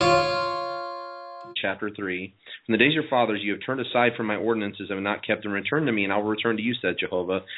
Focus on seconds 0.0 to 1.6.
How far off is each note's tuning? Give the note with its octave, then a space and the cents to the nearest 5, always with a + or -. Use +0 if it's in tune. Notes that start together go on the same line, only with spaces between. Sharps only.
F4 -5 C#5 +0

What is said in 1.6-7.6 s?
chapter 3. From the days of your fathers, you have turned aside from my ordinances and have not kept them. Return to me, and I will return to you, said Jehovah.